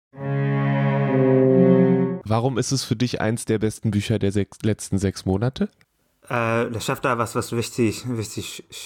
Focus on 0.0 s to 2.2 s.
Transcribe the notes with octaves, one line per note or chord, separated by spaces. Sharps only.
C#3 G#3
C3
F3 F#3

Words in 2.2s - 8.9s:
Warum ist es für dich eins der besten Bücher der sechs, letzten sechs Monate? Äh, das schafft da was, was richtig, richtig